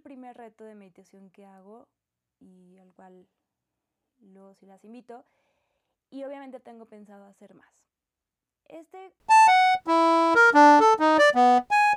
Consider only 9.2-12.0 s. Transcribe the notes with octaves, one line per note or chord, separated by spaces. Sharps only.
A5
F#5
E4
A#4
D4
A4
D#4
D5
B3
G#5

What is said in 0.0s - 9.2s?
primer reto de meditación que hago y al cual los y las invito y obviamente tengo pensado hacer más. Este,